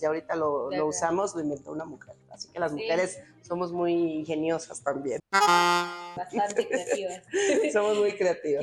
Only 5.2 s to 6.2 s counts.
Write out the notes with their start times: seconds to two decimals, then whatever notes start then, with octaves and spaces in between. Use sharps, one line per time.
5.33 G3
5.40 G#4
5.47 F3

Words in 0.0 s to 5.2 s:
ya ahorita lo, lo usamos, lo inventó una mujer. Así que las mujeres somos muy ingeniosas también.